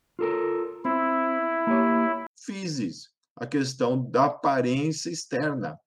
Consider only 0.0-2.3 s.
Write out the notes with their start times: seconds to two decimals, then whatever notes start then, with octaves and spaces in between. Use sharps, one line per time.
0.19 F4 A4 A#4
0.85 C4 E4
1.67 A#3 G4 C#5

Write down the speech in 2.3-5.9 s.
physis a questão da aparência externa,